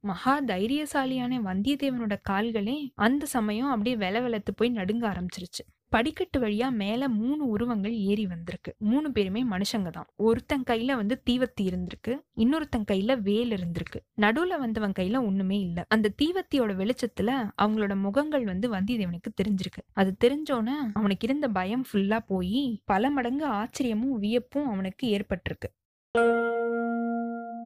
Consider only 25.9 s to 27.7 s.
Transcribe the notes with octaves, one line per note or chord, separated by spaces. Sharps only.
A#3 F5